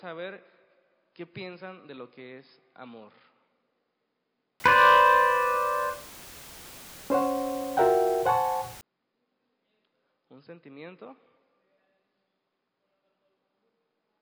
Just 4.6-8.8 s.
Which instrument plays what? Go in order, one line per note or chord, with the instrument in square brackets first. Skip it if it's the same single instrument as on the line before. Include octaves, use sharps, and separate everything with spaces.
[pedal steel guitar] B4 C5 D5
[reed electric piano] C#4 C5 C#5 F#5
F4 F#4 A#4 E5 F#5 G5
C5 F#5 G#5 A5 C#6